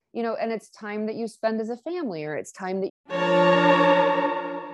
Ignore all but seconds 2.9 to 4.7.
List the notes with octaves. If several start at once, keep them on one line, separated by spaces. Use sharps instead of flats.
F3 D4 A#4 C#5 A5 A#5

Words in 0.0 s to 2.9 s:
you know, and it's time that you spend as a family or it's time that